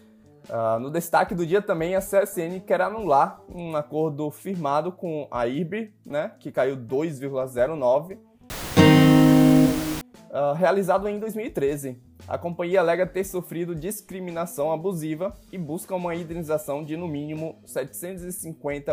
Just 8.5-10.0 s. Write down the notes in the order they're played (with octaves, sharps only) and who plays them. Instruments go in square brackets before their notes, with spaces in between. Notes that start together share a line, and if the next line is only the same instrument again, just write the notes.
[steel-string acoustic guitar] D#3 C4 D#4